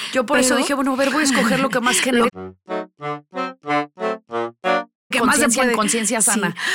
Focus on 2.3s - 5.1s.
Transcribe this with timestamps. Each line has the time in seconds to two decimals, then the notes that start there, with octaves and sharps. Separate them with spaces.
2.35 F#2
2.68 F#3 A3 D#4
3.01 D3
3.34 F#3 C4
3.66 D3
3.99 F#3 A3 C4
4.32 A#2
4.65 F#3 A#3 D4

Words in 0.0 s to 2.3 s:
Yo por eso dije, bueno, a ver, voy a escoger lo que más genere lo